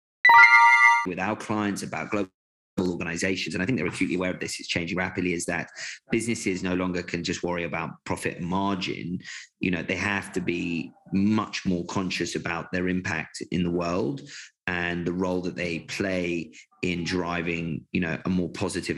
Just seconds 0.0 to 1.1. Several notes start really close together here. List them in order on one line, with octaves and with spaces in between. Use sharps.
B6 A#5 D6 F6 C7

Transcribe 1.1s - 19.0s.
with our clients about global organizations and i think they're acutely aware of this it's changing rapidly is that businesses no longer can just worry about profit margin. You know they have to be much more conscious about their impact in the world and the role that they play in driving you know a more positive